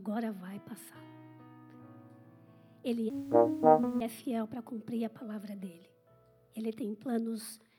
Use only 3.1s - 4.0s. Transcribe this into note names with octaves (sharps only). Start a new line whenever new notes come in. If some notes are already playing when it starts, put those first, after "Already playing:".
Already playing: C#4
A#2 D#4
D#3 B3
A#3
B3